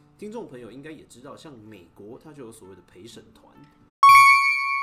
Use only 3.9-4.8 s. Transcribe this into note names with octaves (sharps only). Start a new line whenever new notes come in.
C#6
D7
C#7